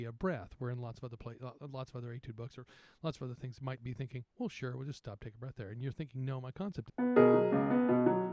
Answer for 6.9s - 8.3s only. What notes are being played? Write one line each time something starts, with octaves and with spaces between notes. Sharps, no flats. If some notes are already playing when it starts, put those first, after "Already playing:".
B3
B2 G#4 A#4
F#3
C#2
B3
B2
F#3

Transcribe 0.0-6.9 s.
a breath. we're in lots of other play, lots of other etude books or lots of other things might be thinking, well, sure, we'll just stop, take a breath there, and you're thinking, no, my concept